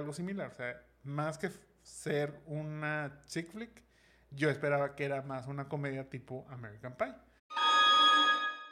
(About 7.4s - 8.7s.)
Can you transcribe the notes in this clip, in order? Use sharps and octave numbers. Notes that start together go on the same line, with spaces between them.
D#6 G#6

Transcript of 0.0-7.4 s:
algo similar. O sea, más que ser una chick flick, yo esperaba que era más una comedia tipo American Pie.